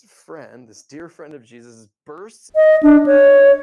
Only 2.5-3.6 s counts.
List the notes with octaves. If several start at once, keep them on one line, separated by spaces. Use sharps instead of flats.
D#5
D4
C#5